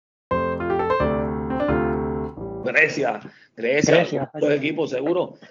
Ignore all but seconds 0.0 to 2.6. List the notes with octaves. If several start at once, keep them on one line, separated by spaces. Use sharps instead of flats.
F2 C3 A3 C5
F4
G4
A4
C5
D2 C3 A3 D5
C4
D4
D2 C3 A3 F4
A1 G3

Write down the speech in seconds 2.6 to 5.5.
Grecia, Grecia, Grecia los equipos seguro,